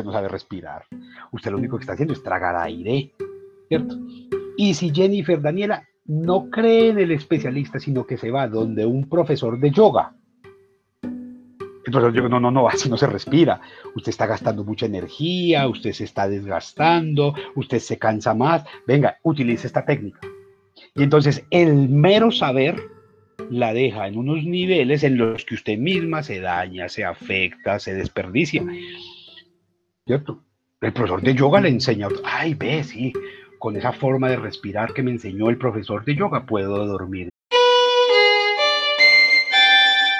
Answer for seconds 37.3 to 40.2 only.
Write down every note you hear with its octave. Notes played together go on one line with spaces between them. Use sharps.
B4
G#4
D5
C7
G5 A6